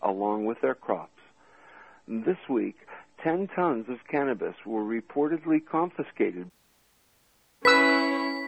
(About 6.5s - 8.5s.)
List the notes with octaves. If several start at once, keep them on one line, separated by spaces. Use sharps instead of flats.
C#4 E4 B4 C#5 E6 B6